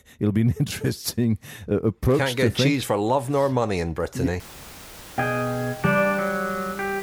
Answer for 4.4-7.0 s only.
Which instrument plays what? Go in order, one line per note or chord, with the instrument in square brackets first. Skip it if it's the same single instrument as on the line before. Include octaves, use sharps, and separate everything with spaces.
[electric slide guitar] B2 G#4 [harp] G5
[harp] G3 [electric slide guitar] D4
[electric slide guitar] F#3
G4